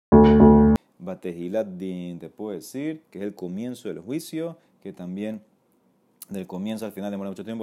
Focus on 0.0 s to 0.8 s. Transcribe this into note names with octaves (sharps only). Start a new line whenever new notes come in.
D2
D2